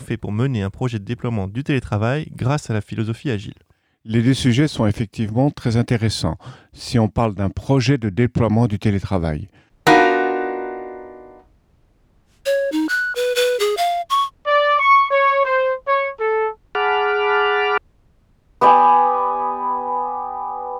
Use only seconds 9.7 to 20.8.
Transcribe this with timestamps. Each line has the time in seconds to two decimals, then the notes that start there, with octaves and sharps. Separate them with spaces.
9.87 B3 D4 D#4 F4 F#4 A#4
12.46 C#5
12.72 D#4
12.89 F#6
13.15 B4
13.36 B4
13.60 G#4
13.77 F5
14.10 C#6
14.46 D5
14.79 C#6
15.11 C#5
15.44 C5
15.88 C#5
16.20 A4
16.75 G#4 F#5 A5 B5 D6 F6
18.61 B3 G4 D5 G#5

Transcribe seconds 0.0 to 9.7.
fait pour mener un projet de déploiement du télétravail grâce à la philosophie agile? Les deux sujets sont effectivement très intéressants si on parle d'un projet de déploiement du télétravail